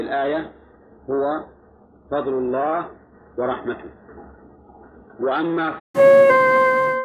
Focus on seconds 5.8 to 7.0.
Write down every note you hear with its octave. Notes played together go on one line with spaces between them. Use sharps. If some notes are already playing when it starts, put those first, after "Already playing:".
C#5
C5